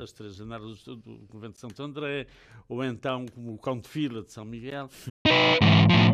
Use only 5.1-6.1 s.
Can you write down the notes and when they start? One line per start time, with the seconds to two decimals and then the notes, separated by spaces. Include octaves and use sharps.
5.26 D#4 B4
5.61 G#2 E3
5.90 A2 F3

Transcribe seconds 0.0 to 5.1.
as três janelas do, do Convento de Santo André, ou então como o Cão de Fila de São Miguel,